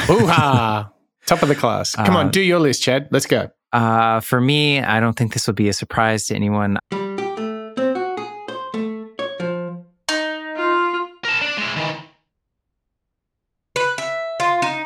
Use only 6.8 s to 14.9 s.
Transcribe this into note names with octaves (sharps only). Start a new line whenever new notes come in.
G3
G4
A3
C4
F#4
G#4
C5
A3
C#5
F3
D#4
F4
A#4 A5
D4
G#3 E4
D#3 E3
B4
E5
F4
D#4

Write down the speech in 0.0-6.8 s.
Ooh ha! Top of the class. Come uh, on, do your list, Chad. Let's go. Uh, for me, I don't think this will be a surprise to anyone.